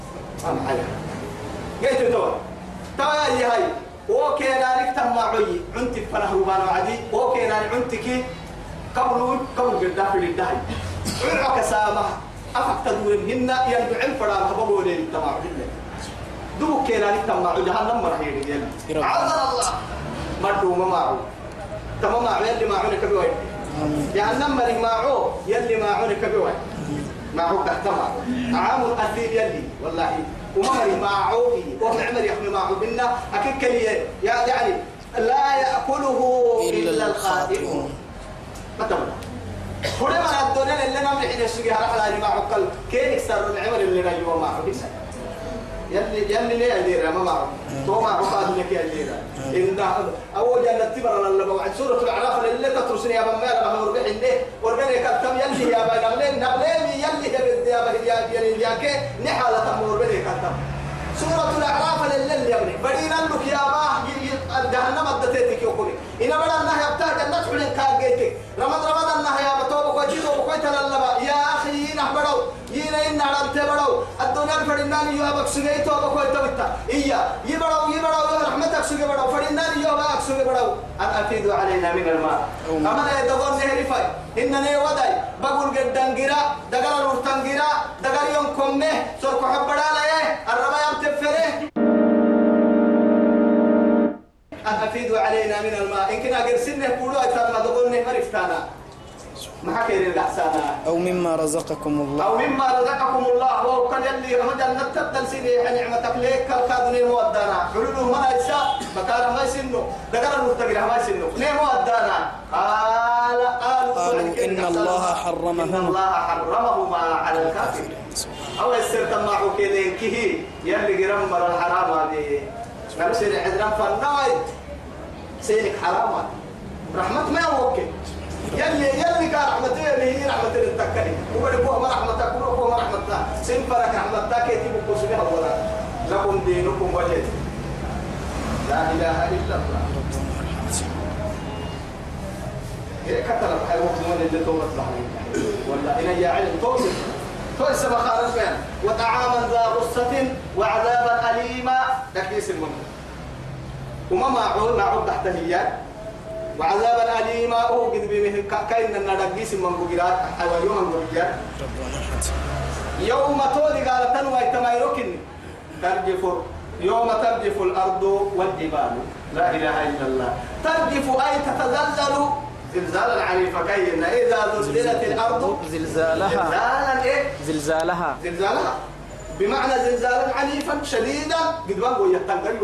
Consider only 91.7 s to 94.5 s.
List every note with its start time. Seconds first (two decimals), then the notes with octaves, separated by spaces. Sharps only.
91.76 G#3 A#3 D4 D#4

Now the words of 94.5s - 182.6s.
أفيدوا علينا من الماء. إن كنا قرسنه قولوا أتنا دقون نهري فتانا ما حكي الأحسانا أو مما رزقكم الله. أو مما رزقكم الله. وهو كان يلي رمجا نتبدل سيدي نعمتك ليك. كالكادني مودانا حلوله ما يسا. مكان ما يسنو دقر المرتقل ما يسنو ليه مودانا قال قالوا قالوا إن الله إن حرمهما الله حرمهما على الكافرين. أو يسر تماعو كيلين كيه يلي قرم مر الحرام هذه. نفسي عدنا فالنايد سينك حرام. رحمة ما يوكي يلي يلي كان رحمته يلي هي رحمته للتكلي وبدي بوه ما رحمتك كله بوه ما رحمتك. سنفرك رحمتك كي تبقوا سبها ولا؟ لكم دينكم وجه. لا إله إلا الله. هي كتر الحي وقت من اللي توت ولا إن يا علم توصل توصل بخارج بين وطعاما ذا غصة وعذابا أليما. تكيس المنى وما معه معه تحت هي وعذابا أليما. هو قد بمه كاين ندقيس من بقرات حيوان يوم بقرات يوم تودي قال تنوى تمايركن ترجف يوم ترجف الأرض والجبال. لا إله إلا الله. ترجف أي تتزلزل زلزالا عنيفا كين. إذا زلزلت الأرض زلزالها. زلزالا إيه؟ زلزالها. زلزالها. بمعنى زلزالا عنيفا شديدا قد بقوا يتنقل